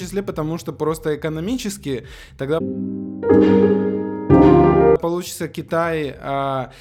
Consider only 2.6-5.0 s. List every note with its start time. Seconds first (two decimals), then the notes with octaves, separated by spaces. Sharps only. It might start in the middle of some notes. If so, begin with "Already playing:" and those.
Already playing: G#2 G3 C4 G4
3.23 A#4
3.29 G#2 G3 C4 G#4
3.46 A#4
3.63 G#4
4.29 D2 D3 F3 C4 D#4 G4
4.47 F4
4.63 G4
4.80 A#4